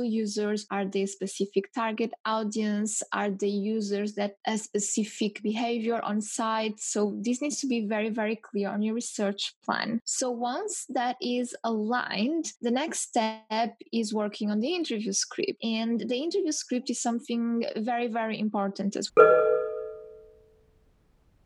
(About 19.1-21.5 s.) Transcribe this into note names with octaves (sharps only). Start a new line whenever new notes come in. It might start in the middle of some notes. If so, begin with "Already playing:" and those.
A4 B4 D#5